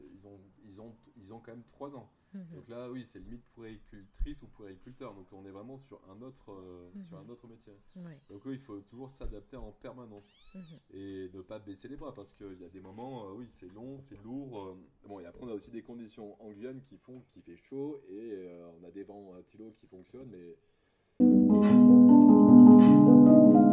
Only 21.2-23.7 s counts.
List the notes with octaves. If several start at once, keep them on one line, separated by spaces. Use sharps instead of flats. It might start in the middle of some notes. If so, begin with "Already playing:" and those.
Already playing: G3 B3 D#4
G3
G#3
B2
B3
D4
G#3
B2
G#3
D3
B3
D#4 D#5
G#3
F5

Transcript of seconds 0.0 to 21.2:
ils ont, ils ont, ils ont quand même 3 ans. Mhm. Donc là, oui, c'est limite puéricultrice ou puériculteur. Donc on est vraiment sur un autre, euh, Mhm. sur un autre métier. Oui. Donc oui, il faut toujours s'adapter en permanence Mhm. et ne pas baisser les bras parce qu'il y a des moments, euh, oui, c'est long, c'est lourd. euh, bon, et après on a aussi des conditions en Guyane qui font qu'il fait chaud et euh, on a des vents à tilo qui fonctionnent, mais